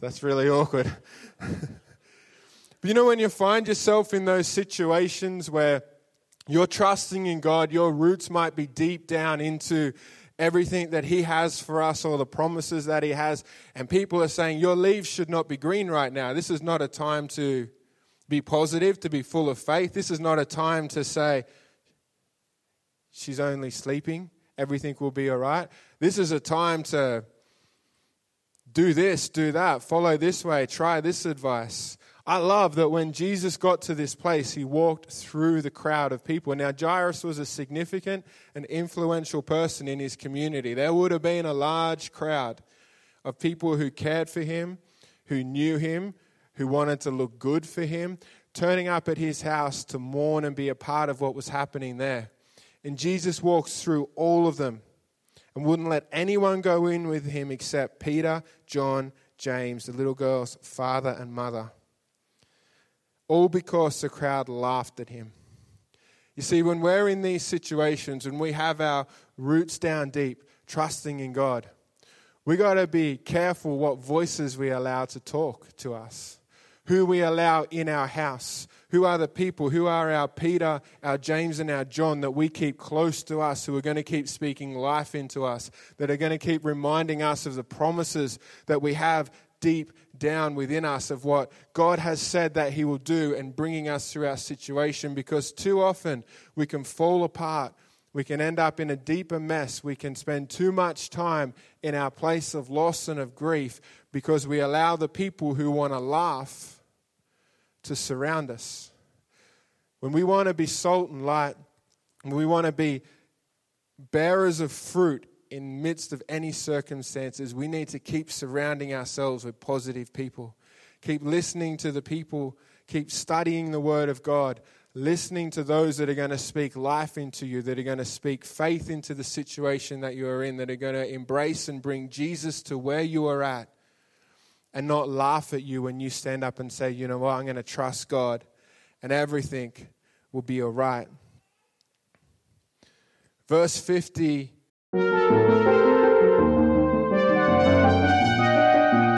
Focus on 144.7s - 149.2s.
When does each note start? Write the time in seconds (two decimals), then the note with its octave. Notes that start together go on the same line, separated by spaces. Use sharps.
144.93 F#3 A#4
145.11 F#3 A4
145.30 A2
145.48 A3 A#4
145.65 G4 C5
145.84 C4
146.03 G4
146.20 F#3
146.38 D#2
146.56 D#2
146.75 D#3
146.93 A3
147.11 G3 D5
147.29 D#3
147.35 F#5
147.47 F#1
147.59 F#5
147.65 F#2
147.83 A3 G5
148.02 D4 F#5
148.20 A#1 F#5
148.38 A#2 D#5
148.55 D4
148.74 D4
148.92 A#2